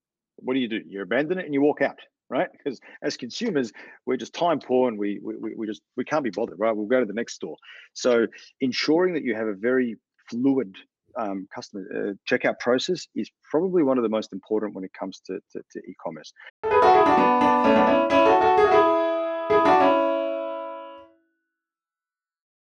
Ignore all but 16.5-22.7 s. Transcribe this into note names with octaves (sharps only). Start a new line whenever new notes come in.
A4
G#4 B4
F#4 A4
E4 G#4
D4 F#4
B3 D4
B3 D4
A3 C#4
B3 D4
C#4 E4
C#4 E4
F#4 A4
F#4 A4
G#4
F#4
E4 G#4
E4 G#4
D4 F#4
C#4 E4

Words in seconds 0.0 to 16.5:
What do you do? You abandon it and you walk out right? Because as consumers, we're just time poor and we, we we just we can't be bothered, right? We'll go to the next store. So ensuring that you have a very fluid um, customer uh, checkout process is probably one of the most important when it comes to, to, to e-commerce.